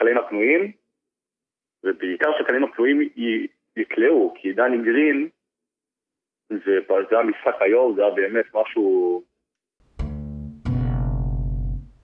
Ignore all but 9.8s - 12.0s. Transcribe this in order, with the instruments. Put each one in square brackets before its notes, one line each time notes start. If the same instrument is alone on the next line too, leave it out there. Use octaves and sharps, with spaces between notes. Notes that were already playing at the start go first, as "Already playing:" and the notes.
[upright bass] D2
F#1 B2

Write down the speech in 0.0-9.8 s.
הקלעים הפנויים, ובעיקר שהקלעים הפנויים יקלעו, כי דני גרין, זה היה משחק היום, זה היה באמת משהו